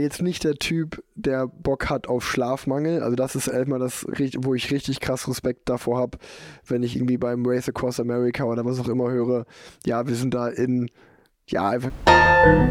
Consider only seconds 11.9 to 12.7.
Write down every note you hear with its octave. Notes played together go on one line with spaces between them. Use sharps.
D#2 F3 A#4 D#5 A5
C5 A#5
A1 G2 D#3 B4
B1 B3